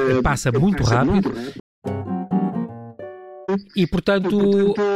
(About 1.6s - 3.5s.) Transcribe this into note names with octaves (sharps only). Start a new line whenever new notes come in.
G2 C3 G#4 B4 C#5 F#5
F#3 C4 F4
E3 F#3 G3 A#3 C#4 D#4
C#3 F3 A#3
A#2
F#4 D5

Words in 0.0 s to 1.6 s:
passa muito rápido